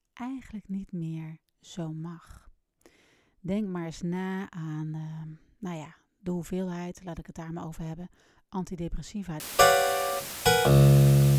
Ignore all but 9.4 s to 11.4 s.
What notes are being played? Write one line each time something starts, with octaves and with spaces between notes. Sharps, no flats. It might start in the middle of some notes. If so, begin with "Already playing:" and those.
G4 B4 C#5 D5 F5 F#5
A#4 B4 F#5 G#5
C#2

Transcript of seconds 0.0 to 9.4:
eigenlijk niet meer zo mag. Denk maar eens na aan, uh, nou ja, de hoeveelheid, laat ik het daar maar over hebben, antidepressiva